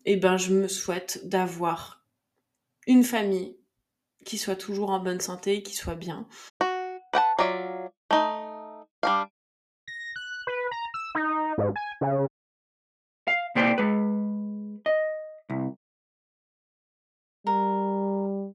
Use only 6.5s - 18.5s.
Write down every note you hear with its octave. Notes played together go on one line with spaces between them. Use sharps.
F#4
B4 F#5 G5 A5
F#3 F4 D5 E5
A3 D#4
G3 D4 F5
A#6
F#6
B4
A#5
E6
D#4
G#2
G#5
C#3
F5
B2 A#3 C5 D5 G5 C6
G#3 B4
D#5
C2
G3 A#4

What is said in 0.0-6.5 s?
Eh ben, je me souhaite d'avoir une famille qui soit toujours en bonne santé, qui soit bien,